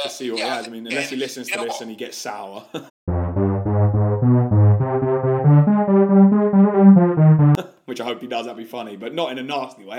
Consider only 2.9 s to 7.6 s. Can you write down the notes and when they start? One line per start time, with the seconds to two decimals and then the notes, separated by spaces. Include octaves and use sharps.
3.08 F2
3.36 G2
3.65 G#2
3.94 G#2
4.22 B2
4.51 G#2
4.80 C3
5.02 C3
5.23 C3
5.44 D3
5.67 G#3
5.87 G3
6.09 G3
6.32 G#3
6.53 G3
6.64 G#3
6.74 G3
6.96 F3
7.17 D#3
7.39 D3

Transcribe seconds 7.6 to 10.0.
which I hope he does. That'd be funny, but not in a nasty way.